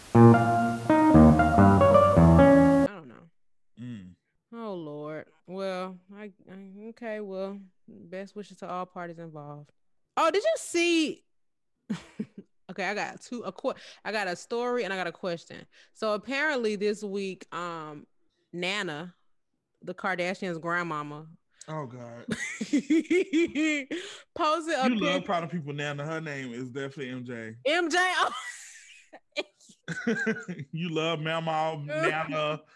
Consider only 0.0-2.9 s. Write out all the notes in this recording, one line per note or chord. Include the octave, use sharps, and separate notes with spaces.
A#2
F5
D#4
D#2
F5
G2
C#5
D5
E2
C#4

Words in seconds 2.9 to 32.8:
I don't know. Mm. Oh Lord. Well, I, I okay. Well, best wishes to all parties involved. Oh, did you see? okay, I got two. A qu- I got a story and I got a question. So apparently this week, um, Nana, the Kardashians' grandmama, Oh God. Posted You pic- love proud of people now. Her name is definitely MJ. MJ. Oh. you love Mama, Nana,